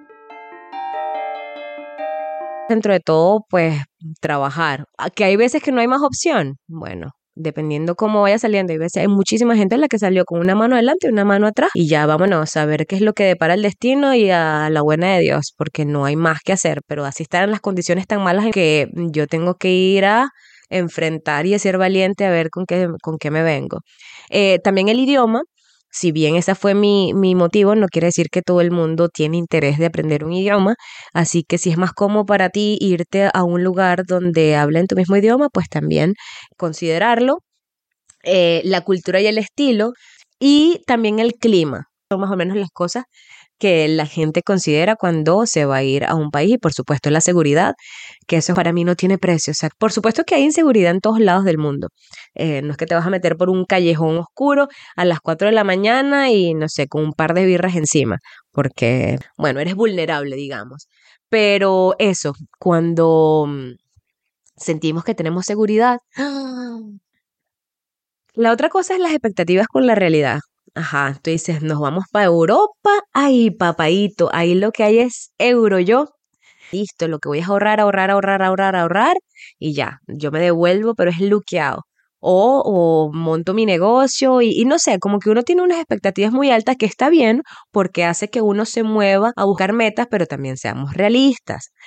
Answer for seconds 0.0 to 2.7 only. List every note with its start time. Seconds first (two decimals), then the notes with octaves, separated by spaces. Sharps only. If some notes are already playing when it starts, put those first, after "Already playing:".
Already playing: D4
0.09 A4
0.30 D4 F5 A5
0.52 F4
0.72 D4 G5 A#5
0.93 A4 D#5 G5
1.14 D4 D5 F5
1.35 D4 D5 F5
1.56 D4 D5 F5
1.78 D4
1.98 D4 D#5 G5
2.19 D4
2.41 F4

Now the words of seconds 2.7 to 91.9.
dentro de todo, pues trabajar. Ah, que hay veces que no hay más opción. Bueno, dependiendo cómo vaya saliendo. Hay veces hay muchísima gente en la que salió con una mano adelante y una mano atrás y ya vámonos a ver qué es lo que depara el destino y a la buena de Dios, porque no hay más que hacer, pero así están las condiciones tan malas en que yo tengo que ir a enfrentar y ser valiente a ver con qué, con qué me vengo. Eh, también el idioma, si bien ese fue mi, mi, motivo, no quiere decir que todo el mundo tiene interés de aprender un idioma, así que si es más cómodo para ti irte a un lugar donde hablen tu mismo idioma, pues también considerarlo. Eh, la cultura y el estilo y también el clima. Son más o menos las cosas que la gente considera cuando se va a ir a un país y por supuesto la seguridad, que eso para mí no tiene precio. O sea, por supuesto que hay inseguridad en todos lados del mundo. Eh, no es que te vas a meter por un callejón oscuro a las 4 de la mañana y no sé, con un par de birras encima, porque, bueno, eres vulnerable, digamos. Pero eso, cuando mm, sentimos que tenemos seguridad, la otra cosa es las expectativas con la realidad. Ajá, tú dices, nos vamos para Europa. Ay, papadito, ahí lo que hay es euro yo. Listo, lo que voy a ahorrar, ahorrar, ahorrar, ahorrar, ahorrar. Y ya, yo me devuelvo, pero es luqueado o, monto mi negocio y, no sé, como que uno tiene unas expectativas muy altas que está bien porque hace que uno se mueva a buscar metas, pero también seamos realistas.